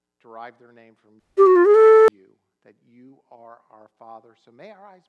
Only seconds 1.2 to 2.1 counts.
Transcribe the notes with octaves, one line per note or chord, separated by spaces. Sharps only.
G4
F#4
F4
G#4
A4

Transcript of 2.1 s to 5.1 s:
you, that you are our Father. So may our eyes